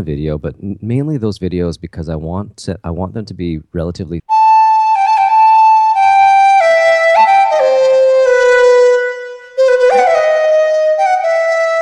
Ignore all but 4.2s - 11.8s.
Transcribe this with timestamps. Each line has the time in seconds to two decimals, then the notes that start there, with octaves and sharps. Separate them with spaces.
4.29 A5
4.95 G5
5.06 A5
5.17 G5
5.29 A5
5.94 G5
6.60 E5
7.15 A5
7.26 G5
7.50 D#5
7.59 C5
8.26 B4
9.57 C5
9.68 B4
9.79 B4
9.90 G5
9.98 F#5
10.07 E5
10.15 D#5
10.97 G5
11.06 F#5
11.22 E5